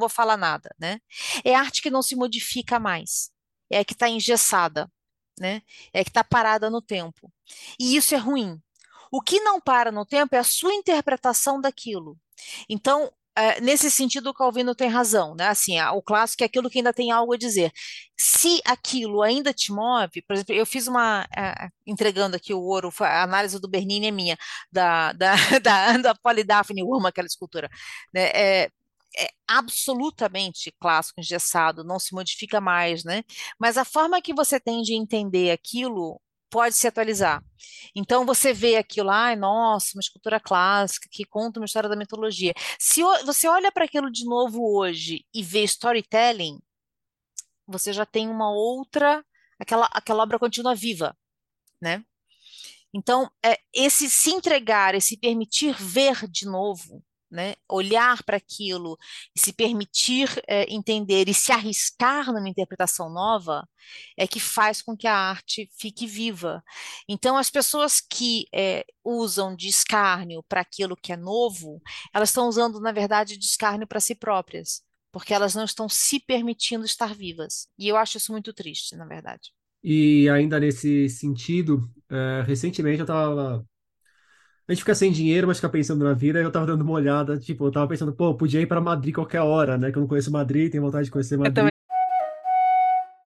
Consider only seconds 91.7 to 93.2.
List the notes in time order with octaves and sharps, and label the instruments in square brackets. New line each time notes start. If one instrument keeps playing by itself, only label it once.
[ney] F#5
F#5
D#5
F#5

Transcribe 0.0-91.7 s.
vou falar nada, né? É arte que não se modifica mais, é que está engessada, né? É que está parada no tempo. E isso é ruim. O que não para no tempo é a sua interpretação daquilo. Então, é, nesse sentido, o Calvino tem razão, né? Assim, o clássico é aquilo que ainda tem algo a dizer. Se aquilo ainda te move, por exemplo, eu fiz uma, é, entregando aqui o ouro, a análise do Bernini é minha, da, da, da, da Polidafne, eu amo aquela escultura, né? É, é absolutamente clássico, engessado, não se modifica mais, né? Mas a forma que você tem de entender aquilo pode se atualizar. Então você vê aquilo lá, nossa, uma escultura clássica que conta uma história da mitologia. Se você olha para aquilo de novo hoje e vê storytelling, você já tem uma outra, aquela, aquela obra continua viva, né? Então, é, esse se entregar, esse permitir ver de novo, né, olhar para aquilo se permitir é, entender e se arriscar numa interpretação nova é que faz com que a arte fique viva. Então, as pessoas que é, usam de escárnio para aquilo que é novo, elas estão usando, na verdade, de escárnio para si próprias, porque elas não estão se permitindo estar vivas. E eu acho isso muito triste, na verdade. E ainda nesse sentido, é, recentemente eu estava a gente fica sem dinheiro, mas fica pensando na vida. Eu tava dando uma olhada, tipo, eu tava pensando, pô, podia ir para Madrid qualquer hora, né? Que eu não conheço Madrid, tenho vontade de conhecer Madrid.